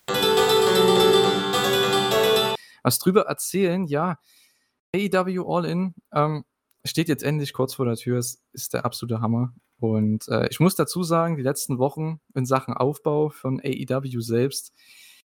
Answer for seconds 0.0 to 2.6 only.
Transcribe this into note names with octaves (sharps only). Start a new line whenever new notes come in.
G2
B4
A4
B3 G4
A4
F#3 G4
A4
G4
G2 A4
G4
G2
B3 G4
C#5
B4
G2
G4
A3 C#5
B4
A4